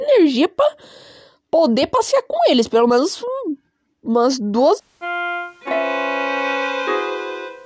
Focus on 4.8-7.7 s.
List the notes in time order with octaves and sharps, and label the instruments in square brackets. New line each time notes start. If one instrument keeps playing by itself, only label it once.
[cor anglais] F4
[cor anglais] C#4 [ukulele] F4 E5 [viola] B4 C5
[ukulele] E4 F#4 G#4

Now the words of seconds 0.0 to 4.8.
energia para poder passear com eles, pelo menos umas duas